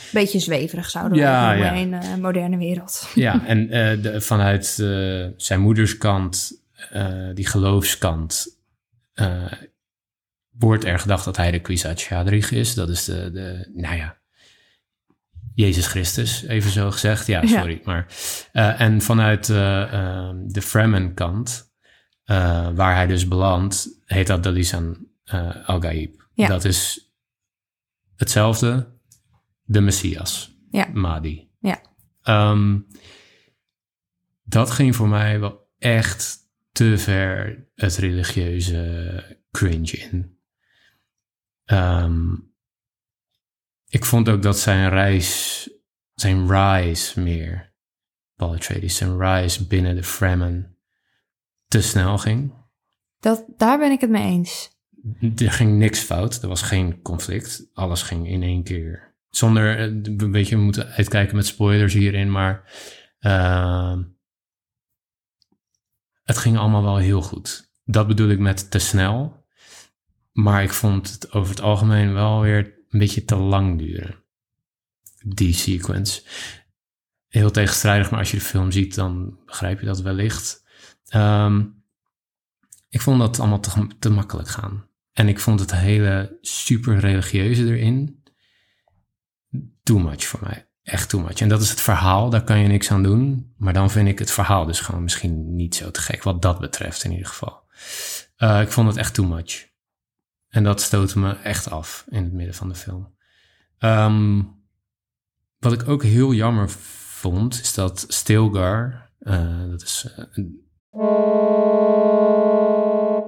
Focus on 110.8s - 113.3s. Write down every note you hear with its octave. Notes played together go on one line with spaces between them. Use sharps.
G#3 A3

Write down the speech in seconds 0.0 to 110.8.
Beetje zweverig zouden we Ja, in een moderne wereld. Ja, en de, vanuit zijn moederskant, die geloofskant, wordt er gedacht dat hij de Kwisatz Shadrich is. Dat is de, de, nou ja, Jezus Christus, even zo gezegd. Ja, Ja. sorry. Maar, eh, en vanuit eh, eh, de Fremen kant, eh, waar hij dus belandt, heet dat Dalisan Al-Gaib. Ja. Dat is hetzelfde, de Messias, Ja. Mahdi. Ja. Ehm, dat ging voor mij wel echt te ver het religieuze cringe in. Ehm, ik vond ook dat zijn reis, zijn rise meer, Paul Atreides, zijn rise binnen de Fremen te snel ging. Dat, daar ben ik het mee eens. Er ging niks fout, er was geen conflict. Alles ging in één keer. Zonder, eh, weet je, we moeten uitkijken met spoilers hierin, maar ehm, het ging allemaal wel heel goed. Dat bedoel ik met te snel. Maar ik vond het over het algemeen wel weer een beetje te lang duren. Die sequence. Heel tegenstrijdig, maar als je de film ziet, dan begrijp je dat wellicht. Ehm, ik vond dat allemaal te, te makkelijk gaan. En ik vond het hele super religieuze erin too much voor mij. Echt too much. En dat is het verhaal, daar kan je niks aan doen. Maar dan vind ik het verhaal dus gewoon misschien niet zo te gek, wat dat betreft in ieder geval. Uh, ik vond het echt too much. En dat stootte me echt af in het midden van de film. Um, wat ik ook heel jammer vond, is dat Stilgar, uh, dat is uh,